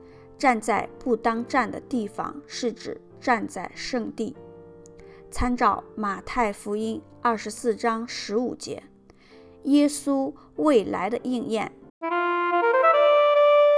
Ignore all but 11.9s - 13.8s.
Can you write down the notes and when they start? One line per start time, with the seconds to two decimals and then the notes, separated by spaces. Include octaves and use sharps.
12.03 E4
12.11 F4
12.53 F4
12.62 A#4
12.74 C5
12.83 E5
12.94 D5
13.35 D5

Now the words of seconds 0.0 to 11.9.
站在不当站的地方，是指站在圣地。参照马太福音二十四章十五节，耶稣未来的应验，